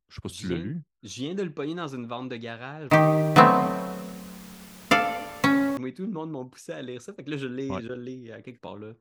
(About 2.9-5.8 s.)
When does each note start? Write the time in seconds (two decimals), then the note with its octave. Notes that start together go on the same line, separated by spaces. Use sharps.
2.91 D#3 G4
3.36 F#3 A3 B3 C4
4.91 A4 D5 F5
5.44 C#4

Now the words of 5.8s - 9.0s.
Moi et tout le monde m'ont poussé à lire ça. Fait que là, je l'ai, Ouais. je l'ai à quelque part là.